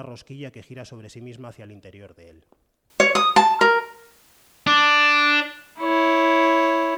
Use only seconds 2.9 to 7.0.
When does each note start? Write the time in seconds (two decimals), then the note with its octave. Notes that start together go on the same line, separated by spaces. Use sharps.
3.00 C#5
3.15 D#6
3.36 A5
3.61 A#4
4.67 D4
5.80 E4 C#5